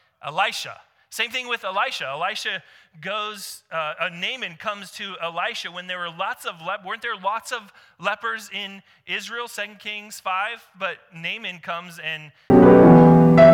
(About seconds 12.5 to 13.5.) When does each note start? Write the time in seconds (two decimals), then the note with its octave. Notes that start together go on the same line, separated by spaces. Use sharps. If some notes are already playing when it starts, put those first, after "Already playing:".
Already playing: B2 F#3 A3 C#4 F#4 G4 A4
12.62 G4 B4
12.82 E3 B3
13.38 E5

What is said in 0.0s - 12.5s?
Elisha. Same thing with Elisha. Elisha goes, uh, a Naaman comes to Elisha when there were lots of, le- weren't there lots of lepers in Israel, 2 Kings 5? But Naaman comes and